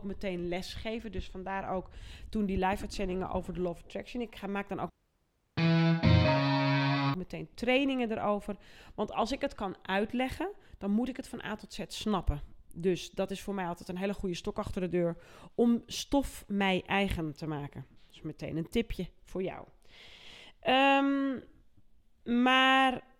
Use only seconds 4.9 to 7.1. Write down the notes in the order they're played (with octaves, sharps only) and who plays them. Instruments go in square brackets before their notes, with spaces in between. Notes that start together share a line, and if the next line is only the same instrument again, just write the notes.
[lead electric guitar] E3
[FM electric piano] F2 A#2 E3 [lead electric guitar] D#4 C5
[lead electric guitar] C#3 [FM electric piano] D#5 A#5